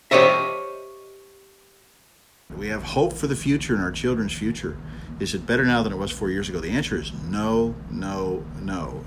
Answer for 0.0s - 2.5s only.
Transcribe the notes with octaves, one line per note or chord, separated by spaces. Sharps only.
G4 C5 C#5 D#5 E5